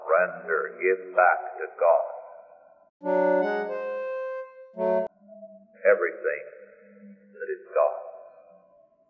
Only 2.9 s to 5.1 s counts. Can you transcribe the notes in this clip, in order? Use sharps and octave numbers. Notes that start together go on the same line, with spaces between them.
F#3 D4
G#3 F#5
C5
F#3 A3